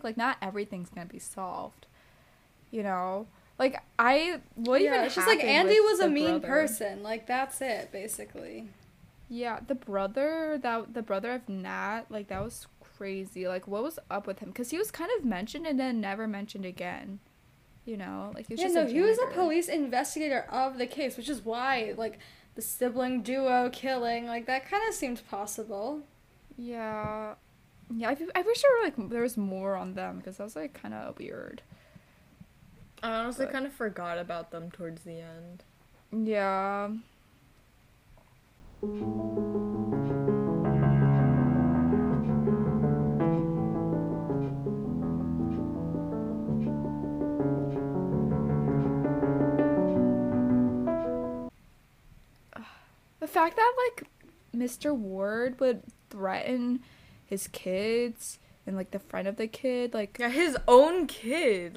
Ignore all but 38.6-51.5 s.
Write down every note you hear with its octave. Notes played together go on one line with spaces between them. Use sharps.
G#3
A2
E4
G#3
G#3
A2
C#3
C#3
G#3
E3
C#2
C#2
C#3
E2
E2
E2
E2
G#3
D2
D2
G#3
D2
D3
D2
E3
E3
A2
E3
D4
D4
C#3
C#3
G#3
E2
E2
E2
A2
D4
E3
D4
A3
A3
D2
D4
D4
D4
D4
C#3
C#3
C#3
F#3
D2
D2
D2
C#3
C#3
D4
C#3
D4
D4
F#3
B2
B2
B2
B2
B2
E4
B3
E4